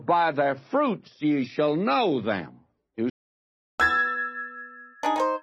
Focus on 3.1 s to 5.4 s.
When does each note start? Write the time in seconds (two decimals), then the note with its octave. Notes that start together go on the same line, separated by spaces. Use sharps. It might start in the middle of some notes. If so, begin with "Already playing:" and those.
3.80 B3 E6 G#6 A6
5.03 D4 D#4 G#4
5.16 D#4 G#4 C5